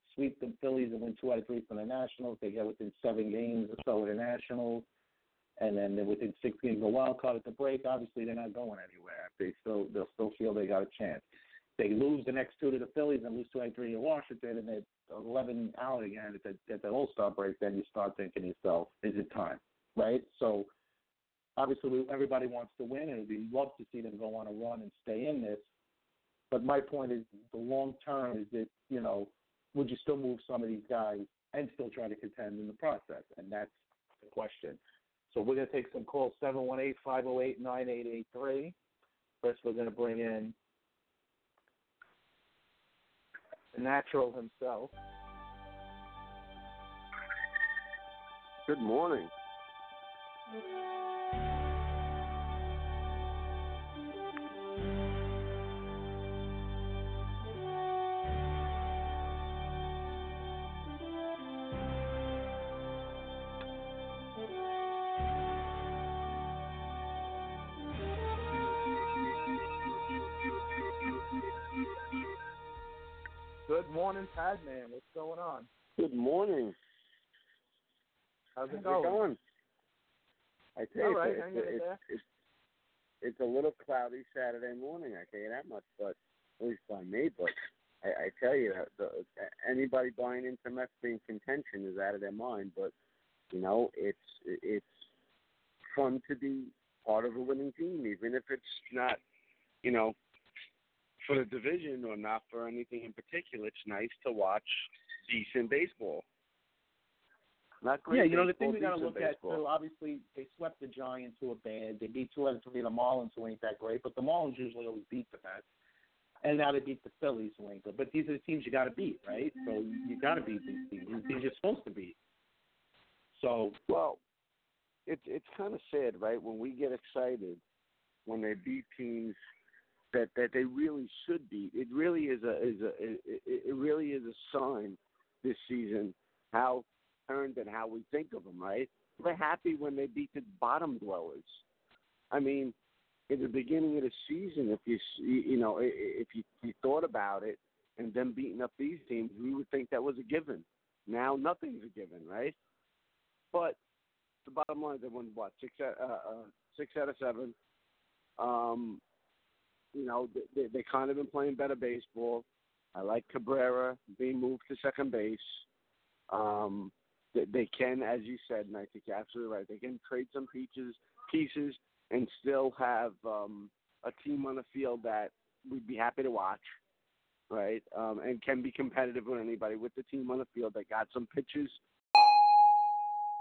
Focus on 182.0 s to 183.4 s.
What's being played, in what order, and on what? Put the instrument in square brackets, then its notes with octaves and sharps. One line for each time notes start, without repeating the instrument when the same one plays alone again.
[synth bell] G#5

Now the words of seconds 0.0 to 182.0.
sweep the Phillies and win two out of three from the Nationals, they get within seven games or so of the Nationals, and then they're within six games of the wild card at the break. Obviously, they're not going anywhere. They still they'll still feel they got a chance. They lose the next two to the Phillies and lose two out of three to Washington, and they're eleven out again at the at the All Star break. Then you start thinking to yourself, is it time? Right? So obviously we, everybody wants to win, and we'd love to see them go on a run and stay in this. But my point is, the long term is that you know, would you still move some of these guys and still try to contend in the process? And that's the question. So we're going to take some calls seven one eight five zero eight nine eight eight three. First, we're going to bring in the natural himself. Good morning. Morning, Padman. What's going on? Good morning. How's How's it going? I tell you, right, it's, in it's, it's, it's a little cloudy Saturday morning. I tell you that much, but at least by me. But I, I tell you, that the, anybody buying into Mets being contention is out of their mind. But you know, it's it's fun to be part of a winning team, even if it's not, you know, for the division or not for anything in particular. It's nice to watch decent baseball. Not great Yeah, you know the thing we got to look at baseball. too. Obviously, they swept the Giants, who are bad. They beat two out of three of the Marlins, who ain't that great. But the Marlins usually always beat the Mets, and now they beat the Phillies, who ain't good. But these are the teams you got to beat, right? So you got to beat these teams. These teams you're supposed to beat. So Well, it's it's kind of sad, right? When we get excited when they beat teams that that they really should beat. It really is a is a it, it really is a sign this season how turned and how we think of them, right? We're happy when they beat the bottom dwellers. I mean, in the beginning of the season, if you you know if you, you thought about it, and them beating up these teams, we would think that was a given. Now nothing's a given, right? But the bottom line, they won what six out, uh, uh, six out of seven. Um, you know, they they kind of been playing better baseball. I like Cabrera being moved to second base. Um, they, they can, as you said, and I think you're absolutely right. They can trade some pieces, pieces, and still have um, a team on the field that we'd be happy to watch, right? Um, and can be competitive with anybody. With the team on the field, they got some pitches